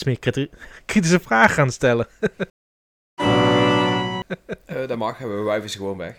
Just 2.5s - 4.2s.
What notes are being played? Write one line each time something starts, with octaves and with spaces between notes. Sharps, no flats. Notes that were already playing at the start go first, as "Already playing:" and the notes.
A1 B2 F#3 D4 B5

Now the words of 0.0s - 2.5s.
meer kritische vragen gaan stellen.